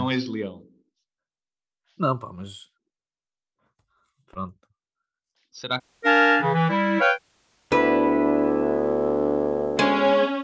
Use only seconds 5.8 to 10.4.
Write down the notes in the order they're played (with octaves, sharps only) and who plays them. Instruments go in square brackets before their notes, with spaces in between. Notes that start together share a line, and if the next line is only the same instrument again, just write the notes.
[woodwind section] D4 A#4 F5 G#5 A5
C#3 E3
E3
G3 E4
B4 C#5 F5 G5
[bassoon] D2 [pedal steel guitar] B3 D4 E4 [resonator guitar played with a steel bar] B4
[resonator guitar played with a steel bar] G#3 [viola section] C#4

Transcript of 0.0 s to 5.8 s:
um ex-leão. Não, pá, mas. Pronto. Será